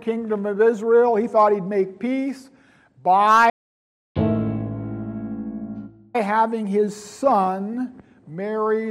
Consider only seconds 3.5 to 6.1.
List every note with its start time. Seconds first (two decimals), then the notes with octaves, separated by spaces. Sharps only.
4.17 A1 D#3 G#3 A3 C#4 E4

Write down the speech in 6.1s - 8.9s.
having his son marry